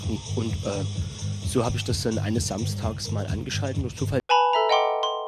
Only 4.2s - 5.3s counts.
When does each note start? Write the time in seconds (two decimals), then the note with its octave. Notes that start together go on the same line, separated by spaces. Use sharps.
4.29 B4 G#5 A5 B5 F7
4.53 A4 E5 A#5
4.69 D#5 F#5 G5 C6 D6
5.03 C6